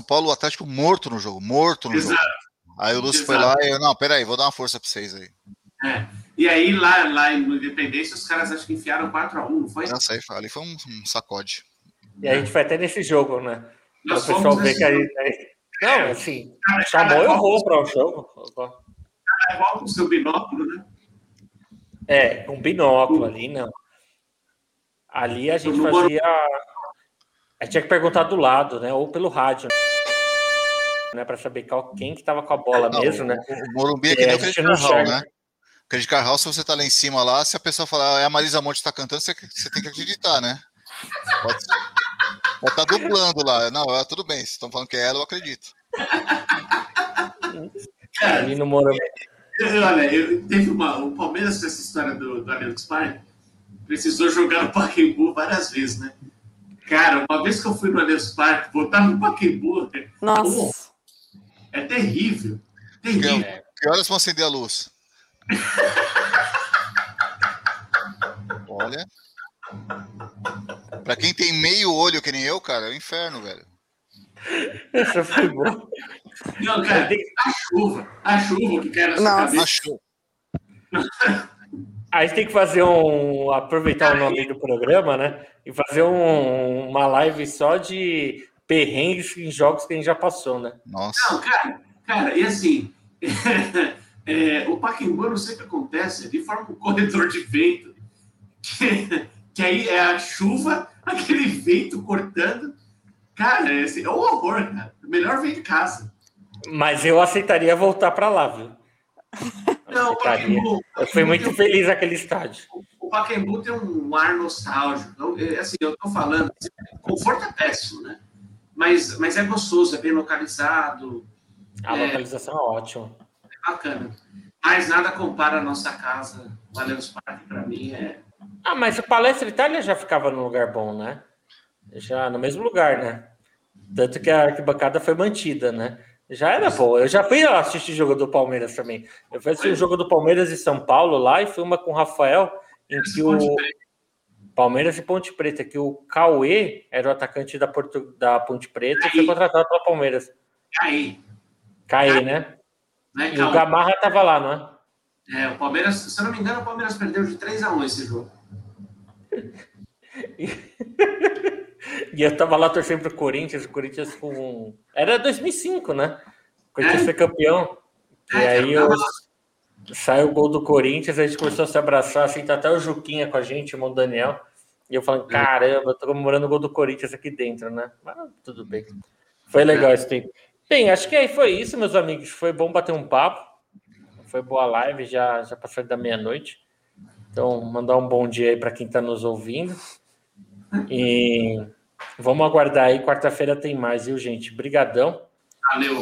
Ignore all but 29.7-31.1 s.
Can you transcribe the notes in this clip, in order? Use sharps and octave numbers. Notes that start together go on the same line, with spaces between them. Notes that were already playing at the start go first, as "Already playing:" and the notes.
Already playing: D5
D5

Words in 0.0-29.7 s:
Paulo, o Atlético morto no jogo, morto no Exato. jogo. Aí o Lúcio foi lá e eu, não, peraí, vou dar uma força pra vocês aí. É. E aí, lá, lá no Independência, os caras acho que enfiaram 4 a 1 não foi? Nossa, aí, ali foi um, um sacode. E a gente foi até nesse jogo, né? Pra o Nós pessoal fomos ver que a jogo. gente. aí- Não, assim, Cara, chamou cara, eu vou para o jogo. Qual com o seu binóculo, né? É, com binóculo ali, não. Ali a gente fazia. A gente tinha que perguntar do lado, né? Ou pelo rádio,